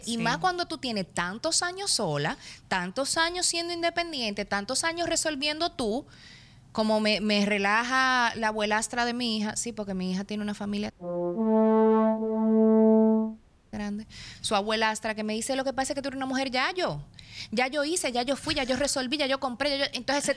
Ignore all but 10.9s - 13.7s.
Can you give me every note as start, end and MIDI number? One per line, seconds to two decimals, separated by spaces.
11.01 11.31 53
11.37 12.14 57
12.20 13.30 57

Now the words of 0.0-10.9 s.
Y más cuando tú tienes tantos años sola, tantos años siendo independiente, tantos años resolviendo tú, como me, relaja la abuelastra de mi hija, sí, porque mi hija tiene una familia